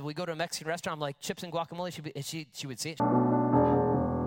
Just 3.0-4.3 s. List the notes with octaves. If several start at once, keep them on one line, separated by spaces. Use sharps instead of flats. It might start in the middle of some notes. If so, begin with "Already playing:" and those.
Already playing: B1 B2 A3 D4
B2
D4
E1
E1
E1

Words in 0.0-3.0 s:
We go to a Mexican restaurant. I'm like, chips and guacamole. She'd be, she, she would see it.